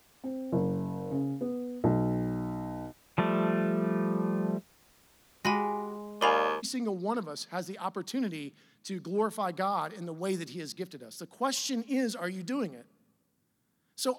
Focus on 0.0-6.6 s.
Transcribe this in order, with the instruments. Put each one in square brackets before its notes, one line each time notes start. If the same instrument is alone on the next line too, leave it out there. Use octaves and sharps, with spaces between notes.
[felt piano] C4
F#1
C#3
B3
B1
[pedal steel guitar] F3 G3 A3
[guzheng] G#3 [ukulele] F#4 G4 [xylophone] G#5 B5 A#6
[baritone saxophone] D#2 [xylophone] A#4 B5 F7 [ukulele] D5 F5 G#5